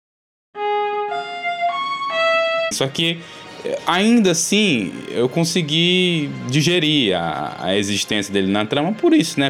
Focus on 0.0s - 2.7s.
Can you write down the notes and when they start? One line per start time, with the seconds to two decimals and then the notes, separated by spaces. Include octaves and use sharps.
0.56 G#4
1.10 F5
1.71 C#6
2.12 E5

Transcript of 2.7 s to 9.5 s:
Só que ainda assim, eu consegui digerir a, a, existência dele na trama por isso, né?